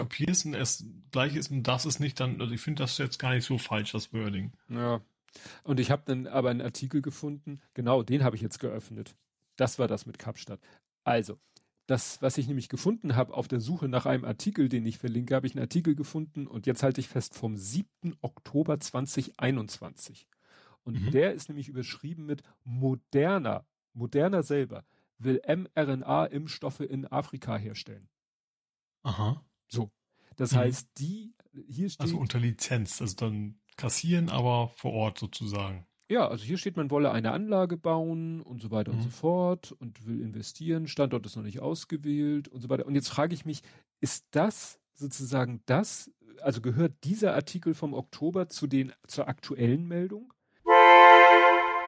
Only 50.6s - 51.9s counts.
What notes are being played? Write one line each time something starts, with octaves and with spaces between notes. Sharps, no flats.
F4 A4 C5 B5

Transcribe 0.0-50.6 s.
kopierst und es gleich ist und das ist nicht, dann, also ich finde das jetzt gar nicht so falsch, das Wording. Ja. Und ich habe dann aber einen Artikel gefunden, genau, den habe ich jetzt geöffnet. Das war das mit Kapstadt. Also, das, was ich nämlich gefunden habe auf der Suche nach einem Artikel, den ich verlinke, habe ich einen Artikel gefunden und jetzt halte ich fest vom 7. Oktober 2021. Und mhm. der ist nämlich überschrieben mit Moderna, Moderna selber will mRNA-Impfstoffe in Afrika herstellen. Aha. So. Das mhm. heißt, die, hier steht. Also unter Lizenz, also dann kassieren, aber vor Ort sozusagen. Ja, also hier steht, man wolle eine Anlage bauen und so weiter mhm. und so fort und will investieren. Standort ist noch nicht ausgewählt und so weiter. Und jetzt frage ich mich, ist das sozusagen das, also gehört dieser Artikel vom Oktober zu den, zur aktuellen Meldung?